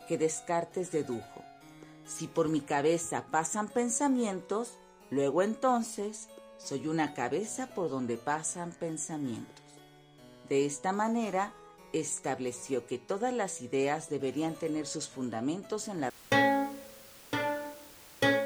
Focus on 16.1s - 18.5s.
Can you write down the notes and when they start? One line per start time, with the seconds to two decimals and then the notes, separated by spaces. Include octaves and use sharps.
16.32 C#4
17.33 D4
18.22 C#4